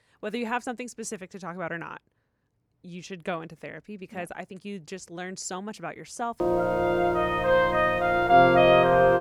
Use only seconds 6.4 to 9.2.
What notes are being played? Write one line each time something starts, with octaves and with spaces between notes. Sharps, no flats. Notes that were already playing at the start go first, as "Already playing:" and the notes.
Already playing: A#2 F3 D#4
F5
D#5
C5
D#5
F5
C3 F3 A#3 F5
D#5
C5